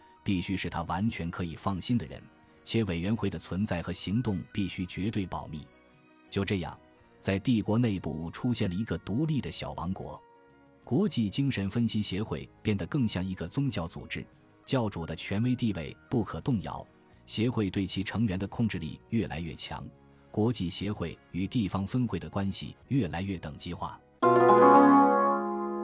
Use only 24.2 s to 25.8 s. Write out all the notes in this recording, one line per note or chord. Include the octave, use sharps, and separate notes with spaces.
B2 F4 F5
B3 F4 F5
G#3 G#4
B3 C#4
B2 C#4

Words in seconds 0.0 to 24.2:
必须是他完全可以放心的人，且委员会的存在和行动必须绝对保密。就这样，在帝国内部出现了一个独立的小王国，国际精神分析协会变得更像一个宗教组织，教主的权威地位不可动摇。协会对其成员的控制力越来越强，国际协会与地方分会的关系越来越等级化，